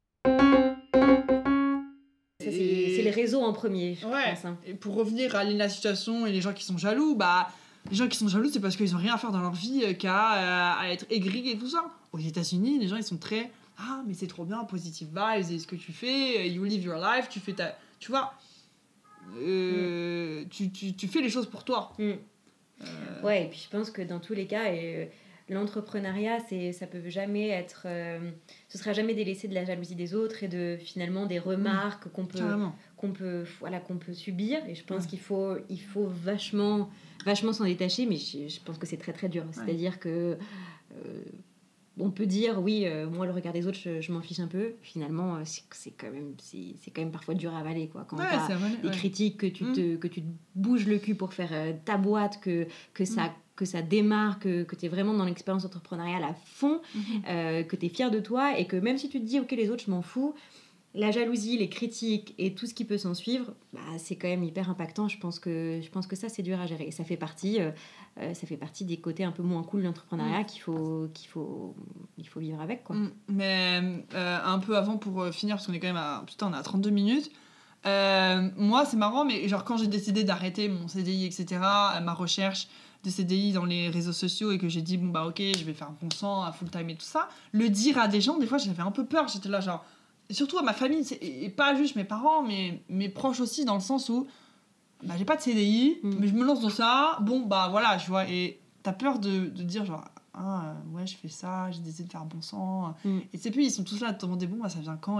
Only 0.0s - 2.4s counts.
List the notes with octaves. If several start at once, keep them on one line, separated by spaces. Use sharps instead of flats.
C4
C#4
C4
C4
C#4
C4
C4
C#4